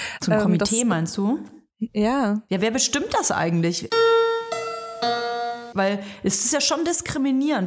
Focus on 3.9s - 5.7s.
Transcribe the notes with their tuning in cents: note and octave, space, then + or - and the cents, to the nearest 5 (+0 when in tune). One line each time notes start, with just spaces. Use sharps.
A#4 -30
E5 +35
A#3 +30